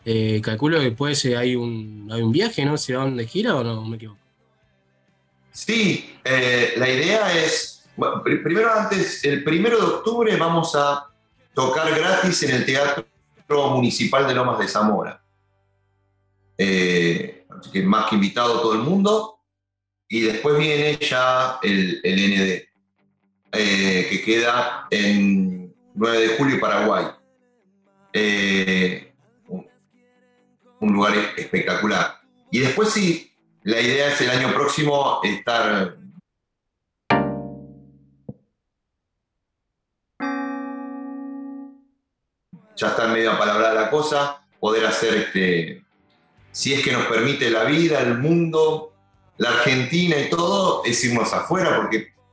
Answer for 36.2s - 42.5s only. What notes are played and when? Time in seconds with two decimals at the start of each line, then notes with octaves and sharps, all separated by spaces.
37.10 C#2 G3 A#3 D4 A#4 D5
40.20 B3 C#4 G#5 D6 A#6